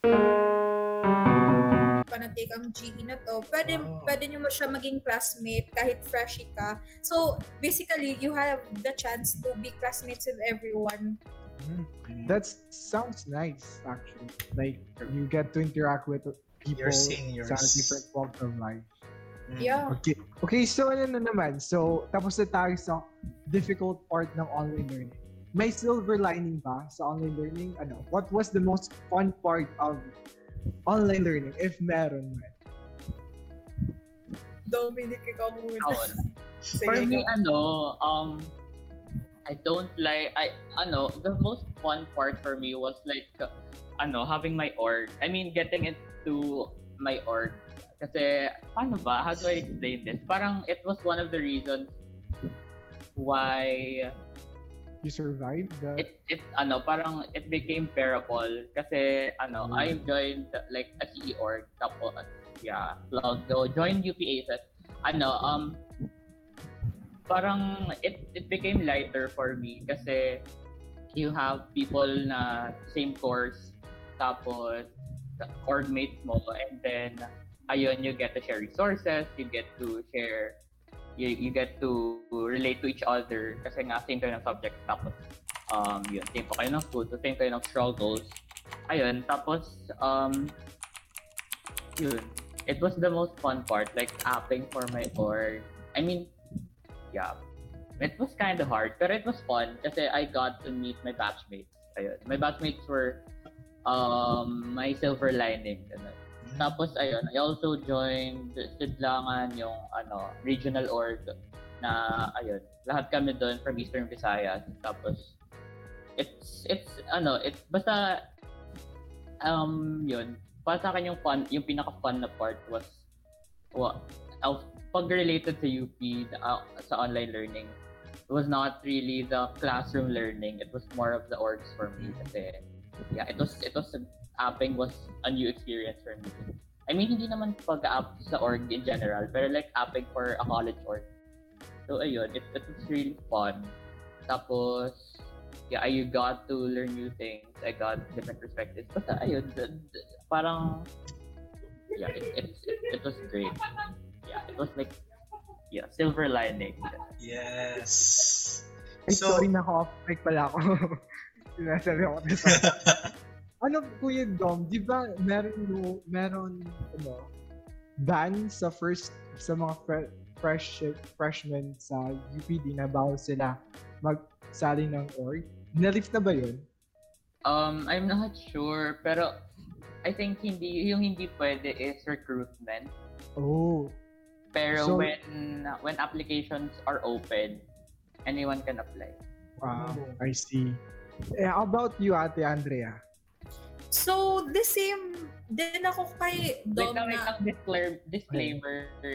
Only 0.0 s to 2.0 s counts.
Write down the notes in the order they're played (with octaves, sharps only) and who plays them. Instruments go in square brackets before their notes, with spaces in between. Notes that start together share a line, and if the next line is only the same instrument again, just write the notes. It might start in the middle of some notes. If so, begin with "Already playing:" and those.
[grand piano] A#3
G#3
G3
B2
B2
B2